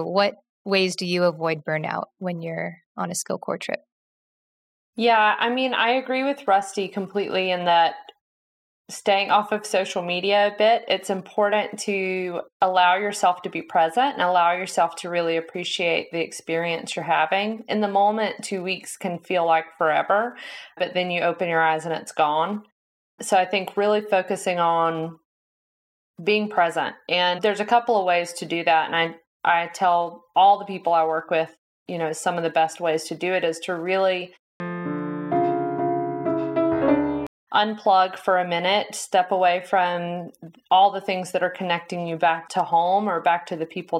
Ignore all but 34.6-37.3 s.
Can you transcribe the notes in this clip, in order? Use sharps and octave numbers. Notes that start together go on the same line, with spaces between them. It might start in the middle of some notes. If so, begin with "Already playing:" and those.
Already playing: F3 A3
D3
C#3 F4
C#3 F4
C#3 E4
E4
C#2
C#4
D4